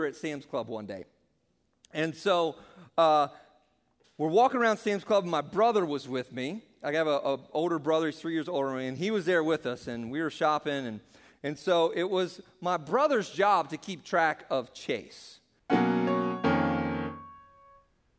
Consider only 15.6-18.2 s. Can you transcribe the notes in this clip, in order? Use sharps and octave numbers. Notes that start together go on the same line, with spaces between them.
B2 F#3 A#3 C#4 F#5
C#5
F2 D#3 A#3 C#4